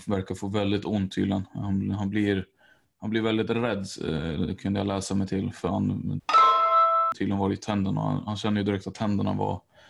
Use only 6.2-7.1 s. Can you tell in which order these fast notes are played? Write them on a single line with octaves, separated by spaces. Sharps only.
D#6 E5 C6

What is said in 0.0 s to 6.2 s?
verkar få väldigt ont tydligen. Han, han, blir, han blir väldigt rädd, eh, det kunde jag läsa mig till, för han